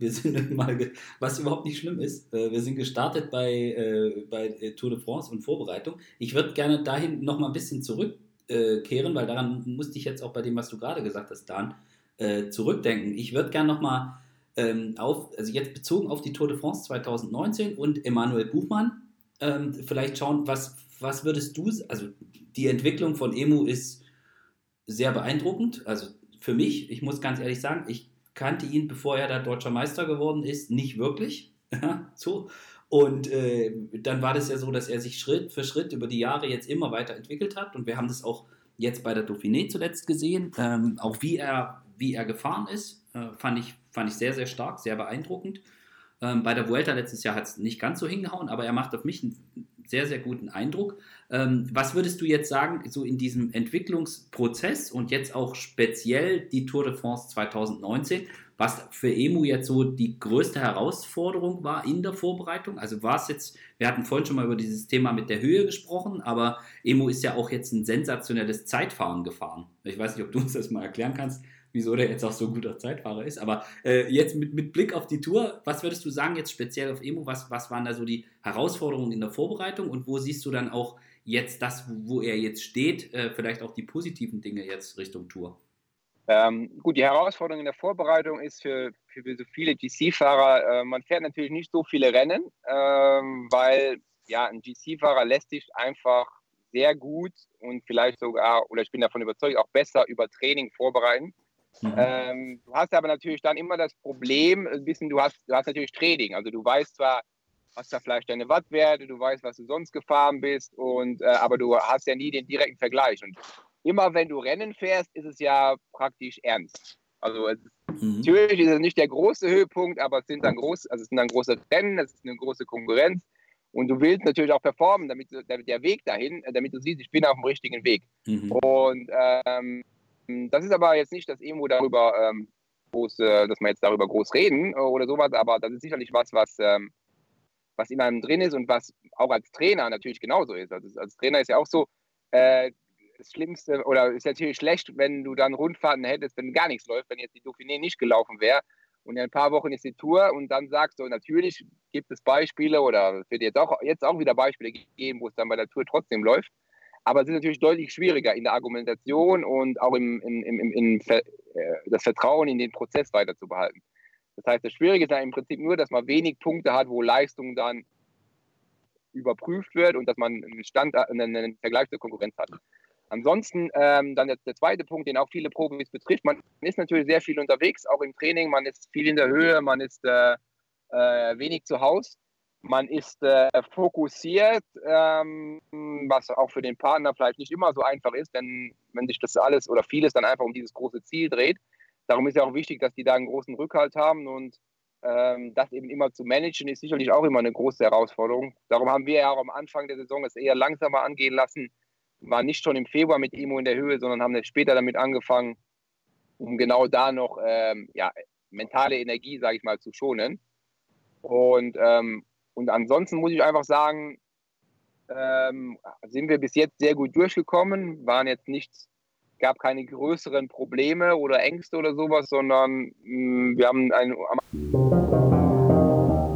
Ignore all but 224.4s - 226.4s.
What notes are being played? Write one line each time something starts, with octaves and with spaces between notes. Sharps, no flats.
D2
C3
D2 F3
C3 D#3
F2 D3
C3
F2 D#3
C3
D#2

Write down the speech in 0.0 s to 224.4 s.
Wir sind mal, was überhaupt nicht schlimm ist. Äh, wir sind gestartet bei, äh, bei äh, Tour de France und Vorbereitung. Ich würde gerne dahin noch mal ein bisschen zurückkehren, weil daran musste ich jetzt auch bei dem, was du gerade gesagt hast, Dan, zurückdenken. Ich würde gerne noch mal ähm, auf, also jetzt bezogen auf die Tour de France 2019 und Emanuel Buchmann, ähm, vielleicht schauen, was, was würdest du, also die Entwicklung von Emu ist sehr beeindruckend. Also für mich, ich muss ganz ehrlich sagen, ich kannte ihn, bevor er da deutscher Meister geworden ist, nicht wirklich. so. Und äh, dann war das ja so, dass er sich Schritt für Schritt über die Jahre jetzt immer weiter entwickelt hat. Und wir haben das auch jetzt bei der Dauphiné zuletzt gesehen. Ähm, auch wie er, wie er gefahren ist, äh, fand, ich, fand ich sehr, sehr stark, sehr beeindruckend. Ähm, bei der Vuelta letztes Jahr hat es nicht ganz so hingehauen, aber er macht auf mich einen sehr, sehr guten Eindruck. Ähm, was würdest du jetzt sagen, so in diesem Entwicklungsprozess und jetzt auch speziell die Tour de France 2019, was für Emu jetzt so die größte Herausforderung war in der Vorbereitung? Also war es jetzt, wir hatten vorhin schon mal über dieses Thema mit der Höhe gesprochen, aber Emu ist ja auch jetzt ein sensationelles Zeitfahren gefahren. Ich weiß nicht, ob du uns das mal erklären kannst wieso der jetzt auch so ein guter Zeitfahrer ist. Aber äh, jetzt mit, mit Blick auf die Tour, was würdest du sagen jetzt speziell auf Emo? Was, was waren da so die Herausforderungen in der Vorbereitung und wo siehst du dann auch jetzt das, wo er jetzt steht, äh, vielleicht auch die positiven Dinge jetzt Richtung Tour? Ähm, gut, die Herausforderung in der Vorbereitung ist für, für so viele GC-Fahrer, äh, man fährt natürlich nicht so viele Rennen, ähm, weil ja, ein GC-Fahrer lässt sich einfach sehr gut und vielleicht sogar, oder ich bin davon überzeugt, auch besser über Training vorbereiten. Mhm. Ähm, du hast aber natürlich dann immer das Problem, ein bisschen, du hast, du hast natürlich Trading. Also du weißt zwar, hast da vielleicht deine Wattwerte, du weißt, was du sonst gefahren bist, und, äh, aber du hast ja nie den direkten Vergleich. Und immer wenn du Rennen fährst, ist es ja praktisch ernst. Also es, mhm. natürlich ist es nicht der große Höhepunkt, aber es sind dann groß, also es sind dann große Rennen, es ist eine große Konkurrenz. Und du willst natürlich auch performen, damit, damit der Weg dahin, damit du siehst, ich bin auf dem richtigen Weg. Mhm. Und ähm, ähm, das ist aber jetzt nicht das Emo darüber, ähm, groß, äh, dass wir jetzt darüber groß reden äh, oder sowas, aber das ist sicherlich was, was, ähm, was in einem drin ist und was auch als Trainer natürlich genauso ist. Also als Trainer ist ja auch so, äh, das Schlimmste oder ist natürlich schlecht, wenn du dann Rundfahrten hättest, wenn gar nichts läuft, wenn jetzt die Dauphiné nicht gelaufen wäre und in ein paar Wochen ist die Tour und dann sagst du, natürlich gibt es Beispiele oder es wird jetzt auch, jetzt auch wieder Beispiele geben, wo es dann bei der Tour trotzdem läuft. Aber es ist natürlich deutlich schwieriger in der Argumentation und auch im, im, im, im, im äh, das Vertrauen in den Prozess weiter zu behalten. Das heißt, das Schwierige ist ja im Prinzip nur, dass man wenig Punkte hat, wo Leistung dann überprüft wird und dass man einen, Stand, einen Vergleich zur Konkurrenz hat. Ansonsten ähm, dann der, der, zweite Punkt, den auch viele Profis betrifft, man ist natürlich sehr viel unterwegs, auch im Training, man ist viel in der Höhe, man ist äh, äh, wenig zu Hause man ist äh, fokussiert, ähm, was auch für den Partner vielleicht nicht immer so einfach ist, denn wenn sich das alles oder vieles dann einfach um dieses große Ziel dreht. Darum ist ja auch wichtig, dass die da einen großen Rückhalt haben und ähm, das eben immer zu managen, ist sicherlich auch immer eine große Herausforderung. Darum haben wir ja auch am Anfang der Saison es eher langsamer angehen lassen. War nicht schon im Februar mit Emo in der Höhe, sondern haben später damit angefangen, um genau da noch ähm, ja, mentale Energie, sage ich mal, zu schonen. Und ähm, und ansonsten muss ich einfach sagen, ähm, sind wir bis jetzt sehr gut durchgekommen, waren jetzt nichts, gab keine größeren Probleme oder Ängste oder sowas, sondern mh, mm, wir haben ein, am